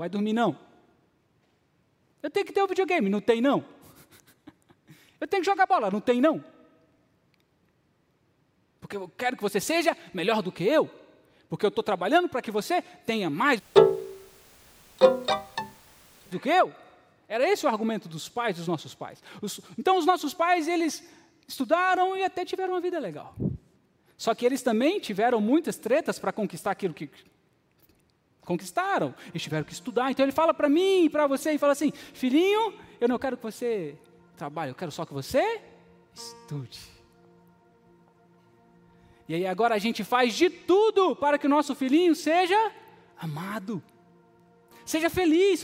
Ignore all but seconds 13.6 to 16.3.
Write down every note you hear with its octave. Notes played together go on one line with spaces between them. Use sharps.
A1 D2 D4 G#4 A4 E5
F3 B3 F4
D#5 G5 B5 D6
A5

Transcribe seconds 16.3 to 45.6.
do que eu. Era esse o argumento dos pais, dos nossos pais. Os, então, os nossos pais, eles estudaram e até tiveram uma vida legal. Só que eles também tiveram muitas tretas para conquistar aquilo que conquistaram. Eles tiveram que estudar. Então, ele fala para mim e para você e fala assim: Filhinho, eu não quero que você trabalhe, eu quero só que você estude. E aí agora a gente faz de tudo para que o nosso filhinho seja amado. Seja feliz,